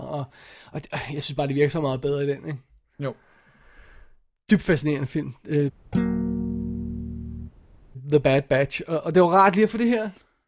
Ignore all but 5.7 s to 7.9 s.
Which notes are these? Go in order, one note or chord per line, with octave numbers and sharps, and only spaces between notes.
D#1 F#3 A#3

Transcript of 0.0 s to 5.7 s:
Og, og øh, jeg synes bare, det virker så meget bedre i den, ikke? Jo. dybt fascinerende film, uh,